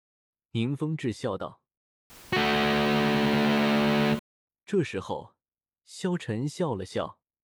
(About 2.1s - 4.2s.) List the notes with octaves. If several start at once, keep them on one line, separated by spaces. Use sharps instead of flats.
A3 F#4